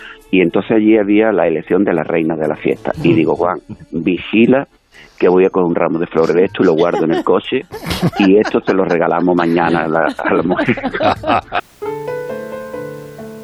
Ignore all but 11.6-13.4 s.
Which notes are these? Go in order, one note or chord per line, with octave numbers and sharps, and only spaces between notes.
G#4
D3 A4
B4
A3 C5
C5
D3 B4
A3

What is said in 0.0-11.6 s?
Y entonces allí había la elección de la reina de la fiesta. Y digo, Juan, vigila que voy a coger un ramo de flores de esto y lo guardo en el coche y esto se lo regalamos mañana a la, a la mujer.